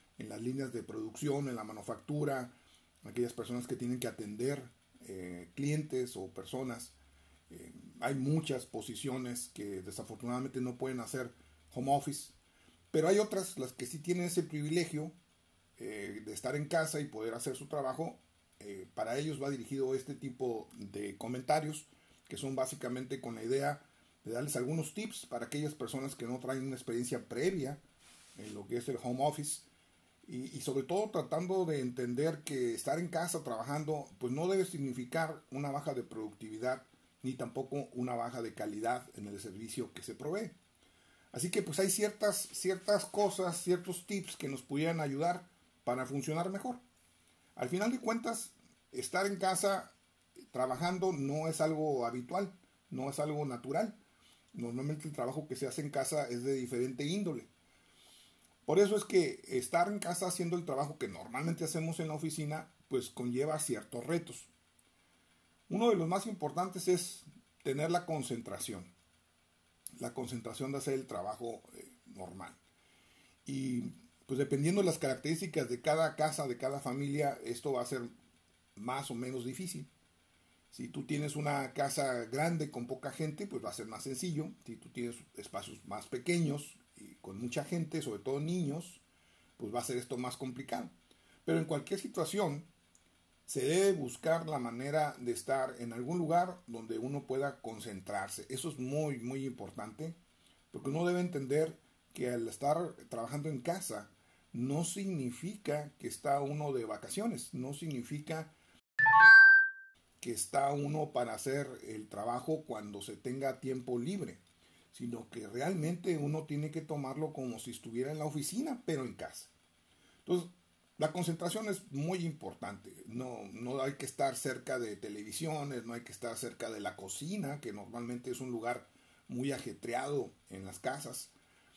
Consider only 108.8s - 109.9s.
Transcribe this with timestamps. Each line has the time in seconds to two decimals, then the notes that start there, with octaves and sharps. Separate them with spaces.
108.99 A6
109.06 A5
109.13 C#6
109.20 G6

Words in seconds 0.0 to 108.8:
en las líneas de producción, en la manufactura, aquellas personas que tienen que atender eh, clientes o personas, eh, hay muchas posiciones que desafortunadamente no pueden hacer home office, pero hay otras, las que sí tienen ese privilegio eh, de estar en casa y poder hacer su trabajo. para ellos va dirigido este tipo de comentarios que son básicamente con la idea de darles algunos tips para aquellas personas que no traen una experiencia previa en lo que es el home office y, sobre todo tratando de entender que estar en casa trabajando pues no debe significar una baja de productividad ni tampoco una baja de calidad en el servicio que se provee. Así que pues hay ciertas, ciertas cosas, ciertos tips que nos pudieran ayudar para funcionar mejor. Al final de cuentas, estar en casa trabajando no es algo habitual, no es algo natural. Normalmente el trabajo que se hace en casa es de diferente índole. Por eso es que estar en casa haciendo el trabajo que normalmente hacemos en la oficina, pues conlleva ciertos retos. Uno de los más importantes es tener la concentración. La concentración de hacer el trabajo eh, normal. Y pues dependiendo de las características de cada casa, de cada familia, esto va a ser más o menos difícil. Si tú tienes una casa grande con poca gente, pues va a ser más sencillo. Si tú tienes espacios más pequeños y con mucha gente, sobre todo niños, pues va a ser esto más complicado. Pero en cualquier situación, se debe buscar la manera de estar en algún lugar donde uno pueda concentrarse. Eso es muy, muy importante, porque uno debe entender que al estar trabajando en casa, no significa que está uno de vacaciones, no significa